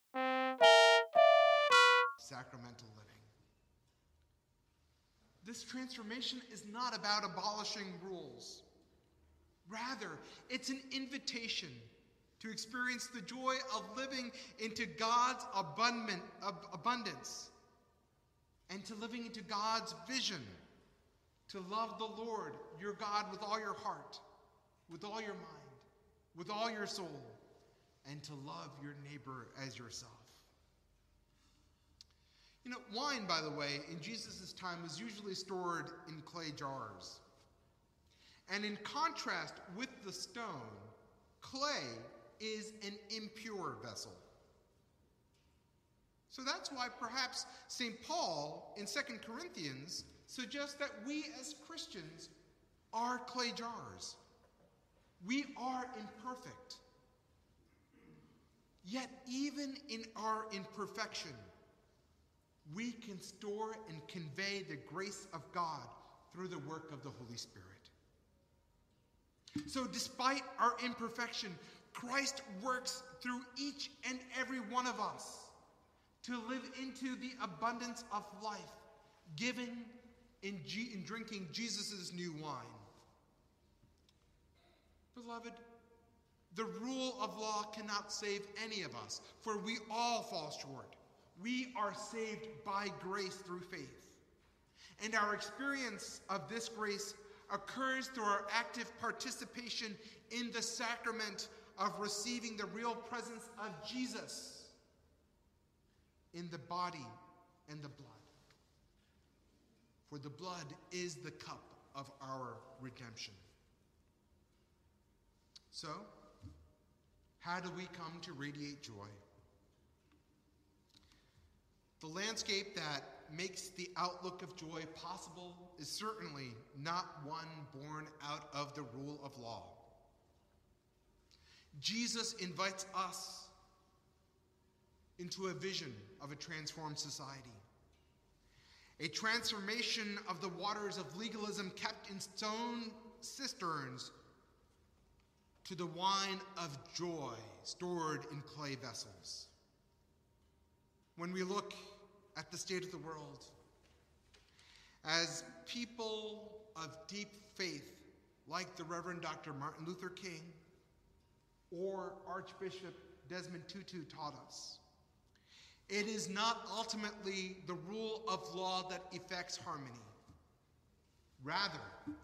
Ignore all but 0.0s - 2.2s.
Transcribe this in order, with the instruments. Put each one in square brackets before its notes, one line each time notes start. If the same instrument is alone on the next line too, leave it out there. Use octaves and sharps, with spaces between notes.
[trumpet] C4
[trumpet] A#4 [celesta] E5 G#5 G7
[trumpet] D5 [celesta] E5 F5
[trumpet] B4 [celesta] C#6 F6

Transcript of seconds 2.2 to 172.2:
sacramental living. This transformation is not about abolishing rules. Rather, it's an invitation to experience the joy of living into God's abundance and to living into God's vision to love the Lord, your God, with all your heart, with all your mind, with all your soul, and to love your neighbor as yourself. You know, wine, by the way, in Jesus' time was usually stored in clay jars. And in contrast with the stone, clay is an impure vessel. So that's why perhaps St. Paul in 2 Corinthians suggests that we as Christians are clay jars. We are imperfect. Yet, even in our imperfection, we can store and convey the grace of God through the work of the Holy Spirit. So, despite our imperfection, Christ works through each and every one of us to live into the abundance of life given in, G- in drinking Jesus' new wine. Beloved, the rule of law cannot save any of us, for we all fall short. We are saved by grace through faith. And our experience of this grace occurs through our active participation in the sacrament of receiving the real presence of Jesus in the body and the blood. For the blood is the cup of our redemption. So, how do we come to radiate joy? The landscape that makes the outlook of joy possible is certainly not one born out of the rule of law. Jesus invites us into a vision of a transformed society. A transformation of the waters of legalism kept in stone cisterns to the wine of joy stored in clay vessels when we look at the state of the world. As people of deep faith, like the Reverend Dr. Martin Luther King or Archbishop Desmond Tutu taught us, it is not ultimately the rule of law that effects harmony. Rather,